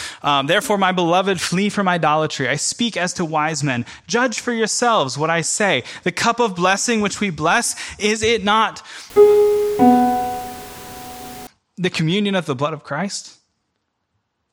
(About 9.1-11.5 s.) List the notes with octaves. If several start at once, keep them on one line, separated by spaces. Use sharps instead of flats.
G#4
B3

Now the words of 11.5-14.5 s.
the communion of the blood of Christ?